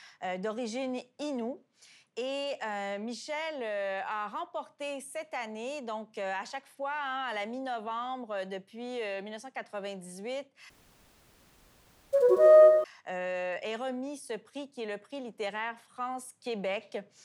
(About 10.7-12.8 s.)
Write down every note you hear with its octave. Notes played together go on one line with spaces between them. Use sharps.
C#5
B4
F#4
D#5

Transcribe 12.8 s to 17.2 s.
euh, est remis ce prix qui est le prix littéraire France-Québec.